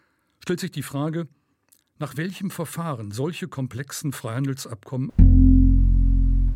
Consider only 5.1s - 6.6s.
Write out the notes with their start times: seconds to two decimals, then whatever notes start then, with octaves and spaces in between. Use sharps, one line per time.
5.19 F1 C4